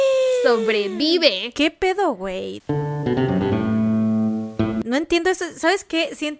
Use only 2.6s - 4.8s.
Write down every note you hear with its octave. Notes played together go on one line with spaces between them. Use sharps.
D3
B2
C3
F#2
G2
A2
A2